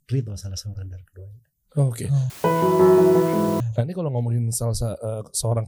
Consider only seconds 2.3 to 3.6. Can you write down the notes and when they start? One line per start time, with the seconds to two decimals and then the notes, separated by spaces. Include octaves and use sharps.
2.44 E3 B4
2.62 F#2
2.79 F#2
2.98 E3
3.15 E3
3.33 G#2